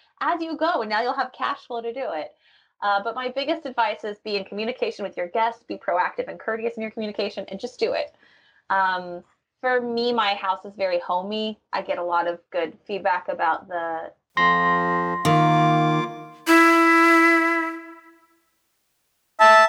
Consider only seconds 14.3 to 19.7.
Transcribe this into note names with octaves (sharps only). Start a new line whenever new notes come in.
F2 F3 C6 A#6
D#3 A#3 F4 D6
E4
E5 A5